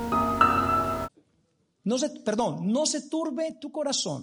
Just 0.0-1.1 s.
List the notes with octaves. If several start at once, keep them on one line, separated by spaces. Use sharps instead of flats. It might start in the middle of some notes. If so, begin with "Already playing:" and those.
Already playing: A#3
F#2 D#6
E6